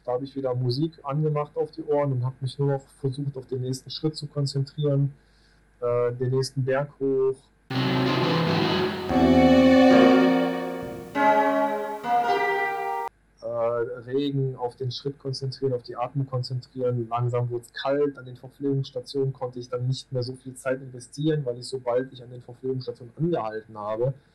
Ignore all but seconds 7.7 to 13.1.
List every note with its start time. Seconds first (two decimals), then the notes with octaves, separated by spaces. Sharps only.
7.71 C3 F#3
8.06 D4 D#4 F4 F#4 C5 D5
8.22 D3 E3 G#3 F#4 A4 B4
8.47 G#2 D3 F#3 E4 F#4 G4
8.61 F#2 F#3 G#3 F#4
9.09 E2 C4 F#4 D5
9.91 F3 A#3
11.15 G#3 C#4
12.03 A#3
12.24 G4 A#4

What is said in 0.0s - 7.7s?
Da habe ich wieder Musik angemacht auf die Ohren und habe mich nur noch versucht, auf den nächsten Schritt zu konzentrieren, äh, den nächsten Berg hoch,